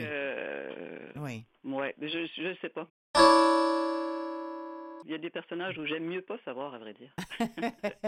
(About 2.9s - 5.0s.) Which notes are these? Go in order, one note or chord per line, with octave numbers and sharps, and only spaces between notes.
D4 E4 C#5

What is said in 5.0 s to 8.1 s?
Il y a des personnages où j'aime mieux pas savoir, à vrai dire.